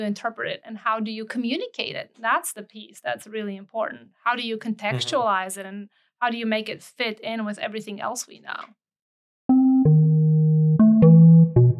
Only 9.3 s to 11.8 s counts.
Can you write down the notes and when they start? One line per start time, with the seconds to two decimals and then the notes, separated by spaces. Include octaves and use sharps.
9.49 C4
9.85 D#3
10.79 A3
11.02 E3
11.56 B2